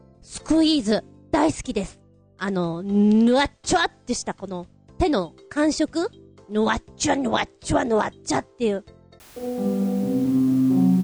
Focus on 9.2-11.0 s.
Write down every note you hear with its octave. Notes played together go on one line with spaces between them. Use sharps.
B3
G3
B3
C3
C3
C3
F#3